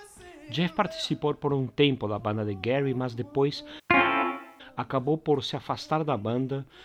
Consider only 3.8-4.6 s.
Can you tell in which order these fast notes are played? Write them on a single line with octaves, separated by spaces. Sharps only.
F4 C#4 C4 A4 E4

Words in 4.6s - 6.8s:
acabou por se afastar da banda,